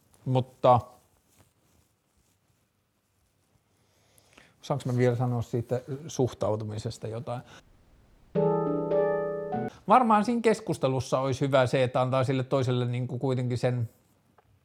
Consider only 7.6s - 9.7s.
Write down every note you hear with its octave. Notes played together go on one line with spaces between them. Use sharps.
E3 G3 G#4 A4 D5
D4
G#4 A4 D5
B2 A3 F#5